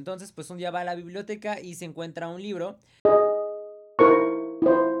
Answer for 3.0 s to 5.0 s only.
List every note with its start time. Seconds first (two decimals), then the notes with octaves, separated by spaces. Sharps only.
3.05 G#4 D#5
3.99 E4 A#4 C5 C#6
4.62 E4 C5